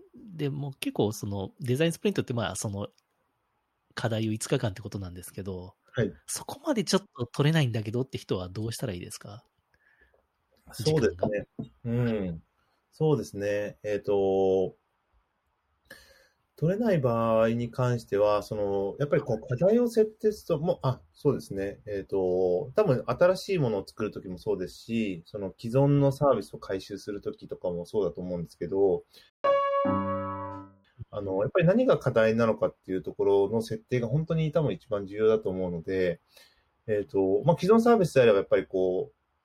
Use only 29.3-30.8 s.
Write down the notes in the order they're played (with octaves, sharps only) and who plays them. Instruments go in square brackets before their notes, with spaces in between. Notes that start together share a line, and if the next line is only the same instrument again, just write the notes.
[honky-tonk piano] C#5
[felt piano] G2